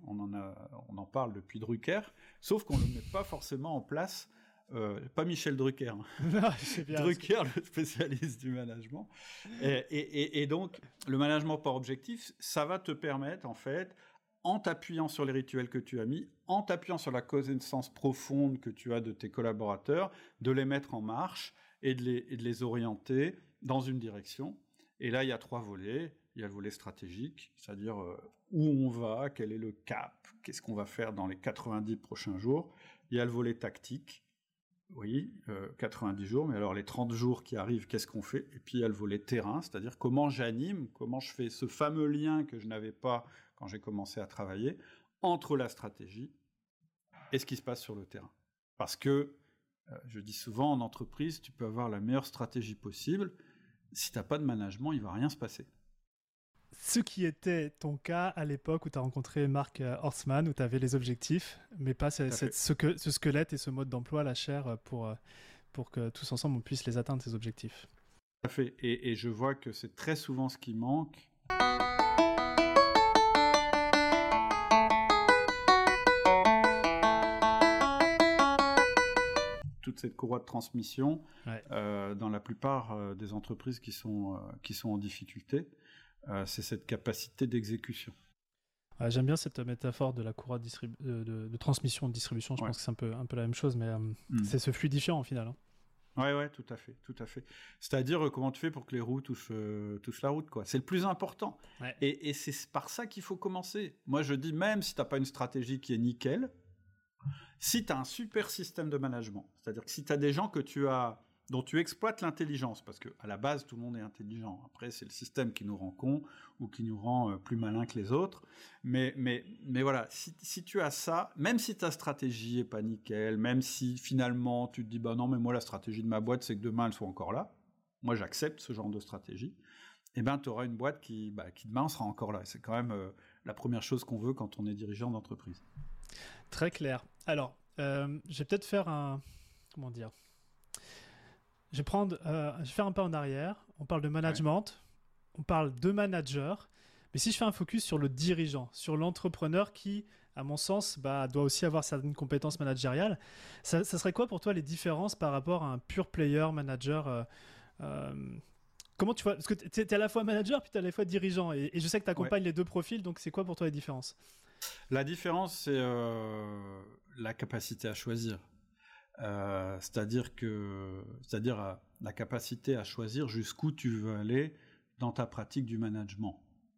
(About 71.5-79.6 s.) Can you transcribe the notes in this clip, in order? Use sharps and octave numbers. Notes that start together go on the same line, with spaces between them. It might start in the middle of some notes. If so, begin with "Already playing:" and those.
Already playing: F#4
B3
B3
A4
E4
B3
E4
C#5
A4
A4
D4
D5
D4
D4
E4
A3
G#4
A3
A3
G#4
B4
B4
F#4
B4
B4
F#3
A3
B4
E3
A3
E4
A3
E4
C#4
E4
E4
C#4
C#4
B4
B4
B4
D5